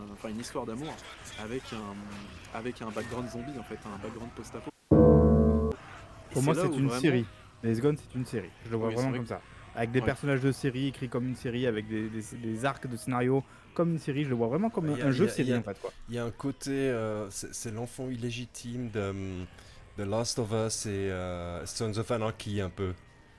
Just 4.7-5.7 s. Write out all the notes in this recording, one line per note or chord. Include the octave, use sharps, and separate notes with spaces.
D#2 A3 B4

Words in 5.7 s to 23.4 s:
Et Pour moi, c'est une vraiment- série. Les Gone, c'est une série. Je le vois Oui, vraiment vrai comme ça. Avec des Ouais. personnages de série écrits comme une série, avec des, des- des arcs de scénario comme une série. Je le vois vraiment comme a- un jeu série y a- en fait. Quoi. Il y a un côté, euh, c'est l'enfant illégitime de, de Last of Us et euh, Sons of Anarchy un peu.